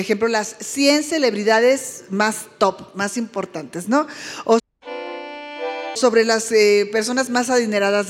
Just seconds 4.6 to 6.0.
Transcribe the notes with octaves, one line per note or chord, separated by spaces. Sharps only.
C4 D4 F4 B4
E4 B4 D5 G5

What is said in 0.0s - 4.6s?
ejemplo, las 100 celebridades más top, más importantes, ¿no? O